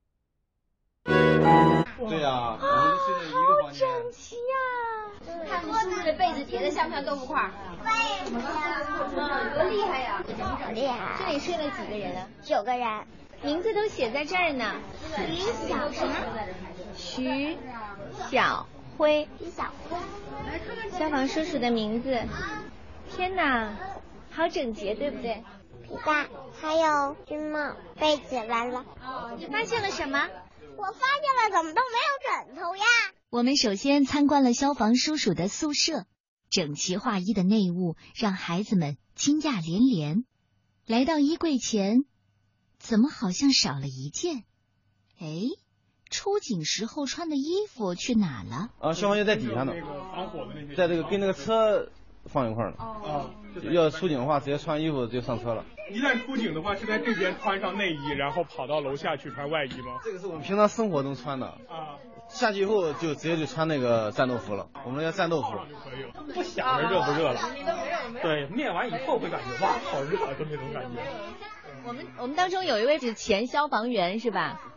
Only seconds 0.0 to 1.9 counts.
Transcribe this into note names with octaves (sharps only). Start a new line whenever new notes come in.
D#2 F#4 B4 C#5
E3 F3 C5 G#5 B5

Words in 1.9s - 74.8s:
对呀，啊，好整齐呀！看叔叔的被子叠的像不像豆腐块？对呀，多厉害呀！好厉害！这里睡了几个人啊？九个人，名字都写在这儿呢。徐小什么？徐小辉。徐小辉。消防叔叔的名字。天哪，好整洁，对不对？皮带，还有军帽、被子，完了。哦你发现了什么？我发现了，怎么都没有枕头呀？我们首先参观了消防叔叔的宿舍，整齐划一的内务让孩子们惊讶连连。来到衣柜前，怎么好像少了一件？哎，出警时候穿的衣服去哪了？啊，消防员在底下呢，防火的那些，在这个跟那个车放一块呢。啊，要出警的话，直接穿衣服就上车了。一旦出警的话，是在这边穿上内衣，然后跑到楼下去穿外衣吗？这个是我们平常生活中穿的，啊，下去以后就直接就穿那个战斗服了，我们要战斗服。就可以了，不想着热不热了。对，灭完以后会感觉哇，好热，就那种感觉。我们我们当中有一位是前消防员是吧？